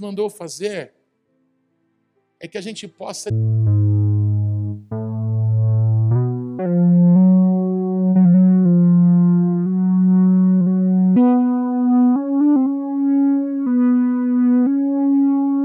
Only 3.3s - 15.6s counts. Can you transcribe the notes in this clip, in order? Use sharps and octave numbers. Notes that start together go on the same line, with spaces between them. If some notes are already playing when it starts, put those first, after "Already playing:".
Already playing: A2
G#2
A2
A#2
B2
F#3
F3
F#3
F#3
F3
F#3
F3
F#3
F3
F#3
B3
C#4
D4
C4
C#4
B3
C#4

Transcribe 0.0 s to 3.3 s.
mandou fazer é que a gente possa